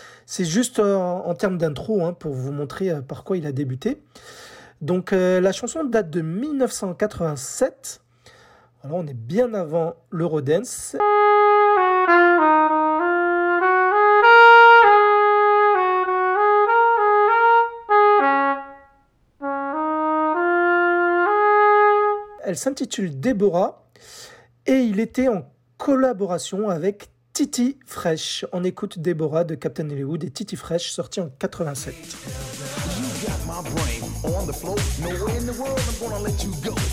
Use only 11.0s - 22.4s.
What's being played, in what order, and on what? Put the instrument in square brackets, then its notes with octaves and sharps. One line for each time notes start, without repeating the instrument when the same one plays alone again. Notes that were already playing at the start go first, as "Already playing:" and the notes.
Already playing: [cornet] G#4
F#4
F4
D#4
D#4
F4
F#4
G#4
A#4
G#4
F#4
F#4
G#4
A#4
G#4
A#4
G#4
C#4
C#4
D#4
F4
G#4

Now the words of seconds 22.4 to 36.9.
Elle s'intitule Deborah et il était en collaboration avec Titi Fresh. On écoute Deborah de Captain Hollywood et Titi Fresh sorti en 87. on the floor. Nowhere in the world I'm gonna let you go.